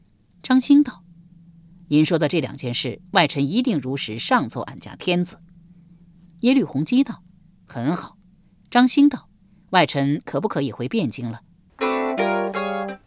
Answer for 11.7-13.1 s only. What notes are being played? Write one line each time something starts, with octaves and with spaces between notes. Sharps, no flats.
A3 C4 D4 F#4 B4
G3 F4 A#4 C#5
G3 G#4 C#5 F5 G#5
C4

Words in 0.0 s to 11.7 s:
张兴道。您说的这两件事，外臣一定如实上奏俺家天子。耶律洪基道：“很好。”张兴道：“外臣可不可以回汴京了？”